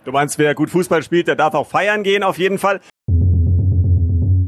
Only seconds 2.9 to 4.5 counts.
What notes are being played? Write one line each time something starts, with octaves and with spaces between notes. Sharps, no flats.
E2
F2
E2
F2
F#2
F2
F2
E2
E2
F#2